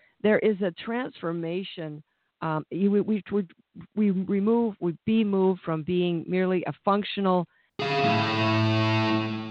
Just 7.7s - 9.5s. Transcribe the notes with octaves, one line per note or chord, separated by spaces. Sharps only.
G#4 F5
A3 E4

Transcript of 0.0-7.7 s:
There is a transformation. Um, we, we, we remove, we be moved from being merely a functional,